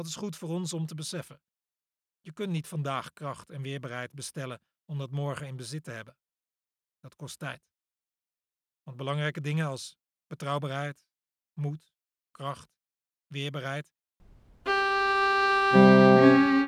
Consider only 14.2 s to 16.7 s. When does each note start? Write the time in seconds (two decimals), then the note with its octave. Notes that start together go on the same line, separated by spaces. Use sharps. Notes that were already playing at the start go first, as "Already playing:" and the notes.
14.67 G4
15.73 C3 G3
16.20 C#4